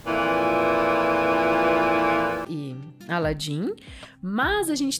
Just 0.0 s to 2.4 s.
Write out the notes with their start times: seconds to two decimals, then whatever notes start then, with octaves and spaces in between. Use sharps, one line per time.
0.06 F2 A#2 E3